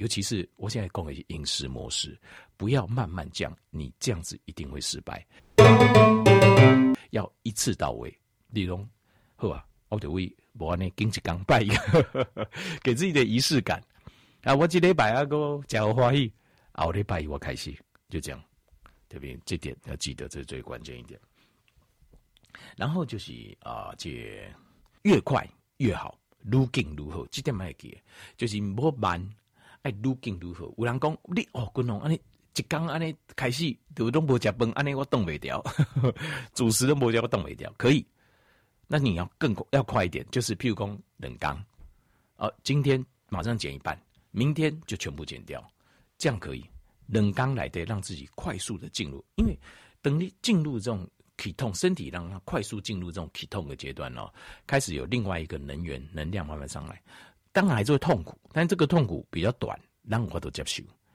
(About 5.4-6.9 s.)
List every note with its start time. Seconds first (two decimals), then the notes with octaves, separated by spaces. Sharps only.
5.58 A3
5.64 B3
5.80 B3
5.95 A3
6.26 G3
6.42 G3
6.57 C3